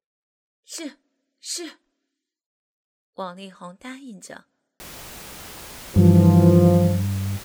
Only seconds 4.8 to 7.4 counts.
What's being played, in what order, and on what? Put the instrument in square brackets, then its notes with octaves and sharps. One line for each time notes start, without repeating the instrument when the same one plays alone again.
[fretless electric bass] G2 [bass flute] E3 [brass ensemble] F3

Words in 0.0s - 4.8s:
是是，王力宏答应着，